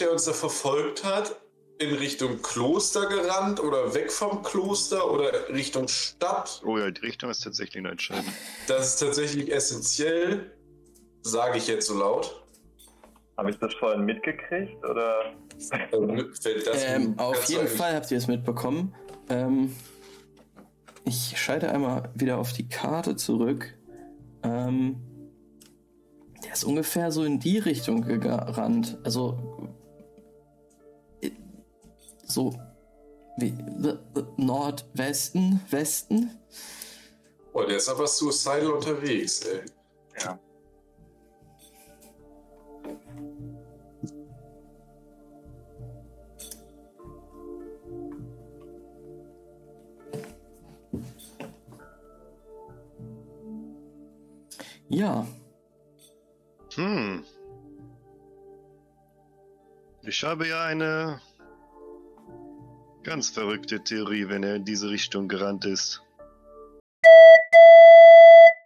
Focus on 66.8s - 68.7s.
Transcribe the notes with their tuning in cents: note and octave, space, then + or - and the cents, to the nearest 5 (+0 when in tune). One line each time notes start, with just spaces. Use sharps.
E5 -10
E5 +20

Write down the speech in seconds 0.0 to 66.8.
der uns da verfolgt hat, in Richtung Kloster gerannt oder weg vom Kloster oder Richtung Stadt? Oh ja, die Richtung ist tatsächlich nur entscheidend. Das ist tatsächlich essentiell, sage ich jetzt so laut. Habe ich das vorhin mitgekriegt? Oder? Ähm, auf jeden Fall habt ihr es mitbekommen. Ähm, ich schalte einmal wieder auf die Karte zurück. Ähm, der ist ungefähr so in die Richtung gerannt. Also äh, so wie Nordwesten, Westen. Oh, der ist aber suicidal unterwegs, ey. Ja. Ja, Hm. Ich habe ja eine ganz verrückte Theorie, wenn er in diese Richtung gerannt ist.